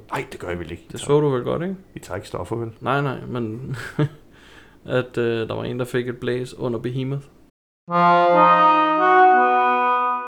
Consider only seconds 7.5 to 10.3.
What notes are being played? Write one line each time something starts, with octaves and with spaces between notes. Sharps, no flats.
F3
D#4
F#4
B3